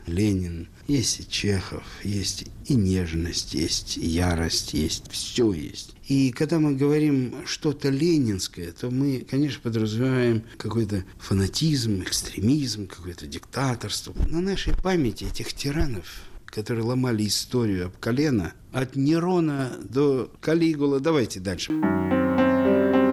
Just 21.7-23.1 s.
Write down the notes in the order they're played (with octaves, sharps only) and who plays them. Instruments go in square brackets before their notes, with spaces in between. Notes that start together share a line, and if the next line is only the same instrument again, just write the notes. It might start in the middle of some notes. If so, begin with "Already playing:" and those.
Already playing: [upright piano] D#3
F#2
C4
C4
G3
C4